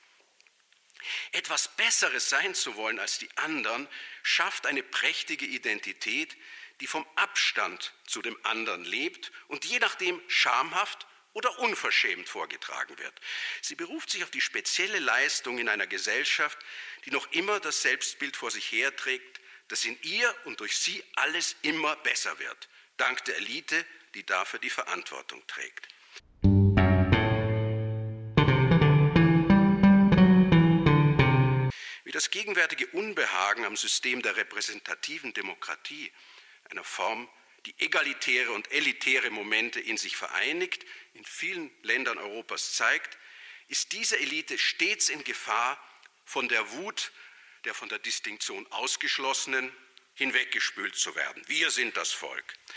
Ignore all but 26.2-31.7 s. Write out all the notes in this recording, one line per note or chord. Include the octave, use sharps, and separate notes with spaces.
G2
F#2
A2
D3
C3
E3
D3
E3
G3
G3
E3
F#3
E3
D3
C3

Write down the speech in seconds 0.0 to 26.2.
Etwas Besseres sein zu wollen als die anderen, schafft eine prächtige Identität, die vom Abstand zu dem anderen lebt und je nachdem schamhaft oder unverschämt vorgetragen wird. Sie beruft sich auf die spezielle Leistung in einer Gesellschaft, die noch immer das Selbstbild vor sich herträgt, dass in ihr und durch sie alles immer besser wird, dank der Elite, die dafür die Verantwortung trägt.